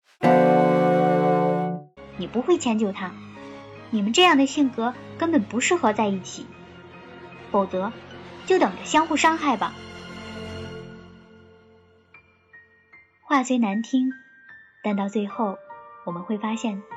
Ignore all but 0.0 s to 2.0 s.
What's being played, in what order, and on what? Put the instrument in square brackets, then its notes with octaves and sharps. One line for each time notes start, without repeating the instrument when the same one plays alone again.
[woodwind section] D3 [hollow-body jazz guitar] F3 B3 [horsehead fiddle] F#4 [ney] C5